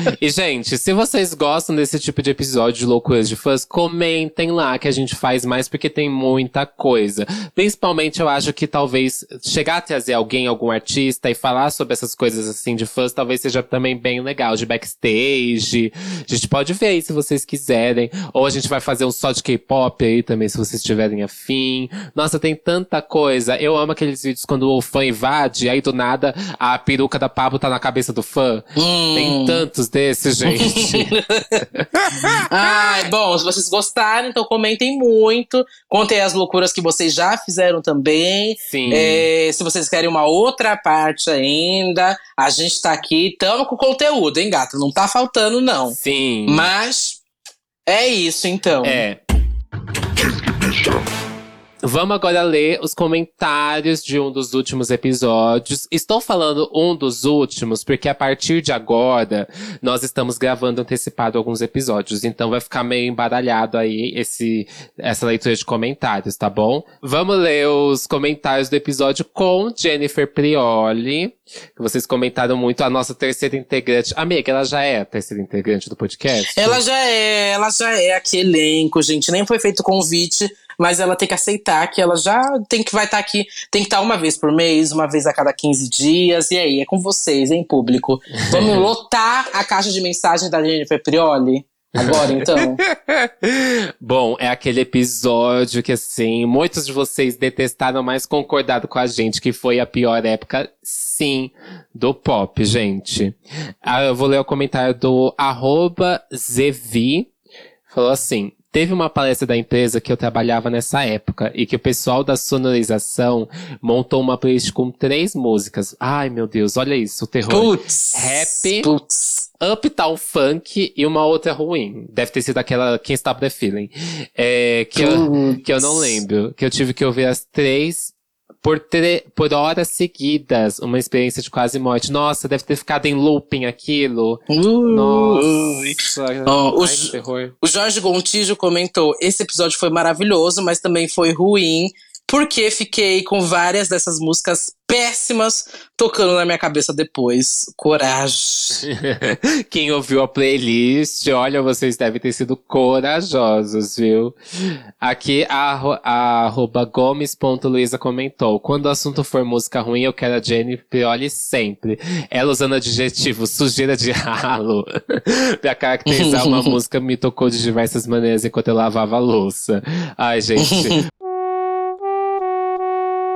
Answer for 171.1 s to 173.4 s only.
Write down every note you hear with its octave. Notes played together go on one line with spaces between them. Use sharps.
F#4
G4
F#4
F#4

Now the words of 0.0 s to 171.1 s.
E, gente, se vocês gostam desse tipo de episódio de loucuras de fãs, comentem lá que a gente faz mais, porque tem muita coisa. Principalmente, eu acho que talvez chegar a trazer alguém, algum artista, e falar sobre essas coisas assim de fãs, talvez seja também bem legal, de backstage. A gente pode ver aí se vocês quiserem. Ou a gente vai fazer um só de K-pop aí também, se vocês tiverem afim. Nossa, tem tanta coisa. Eu amo aqueles vídeos quando o fã invade, aí do nada a peruca da Pablo tá na cabeça do fã. Hum. Tem tantos desses, gente. Ai, bom, se vocês gostarem, então comentem muito. Contem as loucuras que vocês já fizeram também. Sim. É, se vocês querem uma outra parte ainda, a gente tá aqui, tamo com conteúdo, hein, gata? Não tá faltando, não. Sim. Mas é isso, então. É. Vamos agora ler os comentários de um dos últimos episódios. Estou falando um dos últimos porque a partir de agora nós estamos gravando antecipado alguns episódios, então vai ficar meio embaralhado aí esse essa leitura de comentários, tá bom? Vamos ler os comentários do episódio com Jennifer Prioli, que vocês comentaram muito a nossa terceira integrante. Amiga, ela já é a terceira integrante do podcast? Ela já é, ela já é aqui elenco, gente. Nem foi feito convite, mas ela tem que aceitar que ela já tem que vai estar aqui, tem que estar uma vez por mês, uma vez a cada 15 dias. E aí, é com vocês, hein, público? Vamos lotar a caixa de mensagem da Jennifer Prioli? Agora, então? Bom, é aquele episódio que, assim, muitos de vocês detestaram, mas concordaram com a gente que foi a pior época, sim, do pop, gente. Ah, eu vou ler o comentário do arroba Zevi. Falou assim. Teve uma palestra da empresa que eu trabalhava nessa época e que o pessoal da sonorização montou uma playlist com três músicas. Ai, meu Deus, olha isso, o terror. Putz. Rap. Putz. Uptown Funk e uma outra ruim. Deve ter sido aquela Can't Stop the Feeling. É, que, eu, que eu não lembro. Que eu tive que ouvir as três por, tre por horas seguidas. Uma experiência de quase morte. Nossa, deve ter ficado em looping aquilo. Nossa. Ó, o Ai, terror. O Jorge Gontijo comentou: esse episódio foi maravilhoso, mas também foi ruim, porque fiquei com várias dessas músicas péssimas tocando na minha cabeça depois. Coragem. Quem ouviu a playlist, olha, vocês devem ter sido corajosos, viu? Aqui, a, a arroba gomes.luiza comentou. Quando o assunto for música ruim, eu quero a Jenny Prioli sempre. Ela usando adjetivo sujeira de ralo. pra caracterizar uma música me tocou de diversas maneiras enquanto eu lavava a louça. Ai, gente.